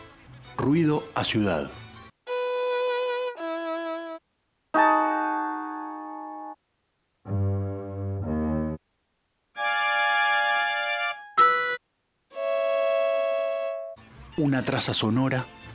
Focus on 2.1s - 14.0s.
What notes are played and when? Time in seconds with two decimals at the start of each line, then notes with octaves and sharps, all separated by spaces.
2.28 B4
3.38 E4
4.74 D#4 F#4 G#4 A5
7.26 G2
8.23 D#2
9.57 D5 F5 G#5 D6
11.38 B4 E6
12.35 C#5 E5